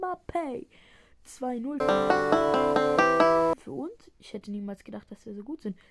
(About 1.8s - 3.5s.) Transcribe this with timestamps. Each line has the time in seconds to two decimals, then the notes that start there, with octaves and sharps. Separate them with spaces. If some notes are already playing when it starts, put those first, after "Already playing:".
Already playing: D3 C4
1.89 G3
2.10 F#4
2.32 E4
2.54 C4
2.76 C4
2.98 E3 G4
3.20 E4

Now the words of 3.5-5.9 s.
für uns. Ich hätte niemals gedacht, dass wir so gut sind.